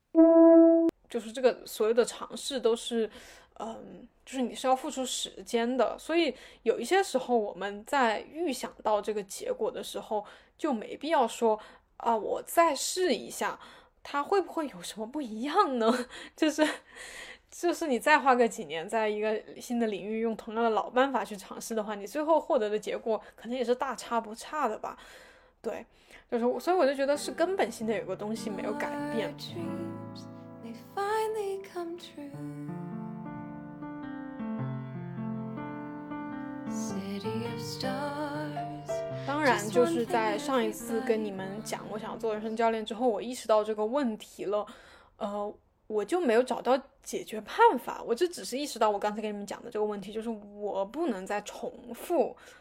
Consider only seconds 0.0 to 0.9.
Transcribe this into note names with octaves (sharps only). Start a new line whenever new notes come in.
E4